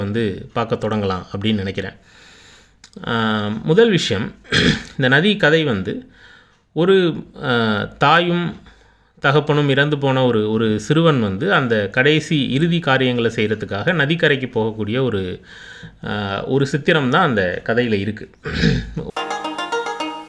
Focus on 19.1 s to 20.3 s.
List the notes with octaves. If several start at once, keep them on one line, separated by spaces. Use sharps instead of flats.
D#3 G#3 F4
G#4
D#4
F4
A#4
G#4
D#4